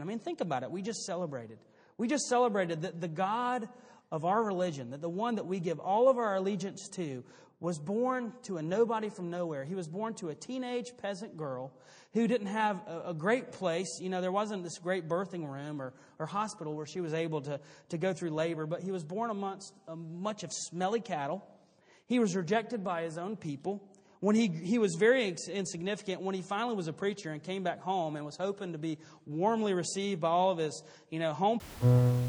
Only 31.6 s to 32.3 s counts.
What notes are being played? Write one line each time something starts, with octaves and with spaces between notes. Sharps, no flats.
B2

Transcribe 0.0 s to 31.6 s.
I mean, think about it. We just celebrated. We just celebrated that the God of our religion, that the one that we give all of our allegiance to, was born to a nobody from nowhere. He was born to a teenage peasant girl who didn't have a, a, great place. You know, there wasn't this great birthing room or, or hospital where she was able to, to go through labor, but he was born amongst a much of smelly cattle. He was rejected by his own people. When he, he was very insignificant, when he finally was a preacher and came back home and was hoping to be warmly received by all of his, you know, home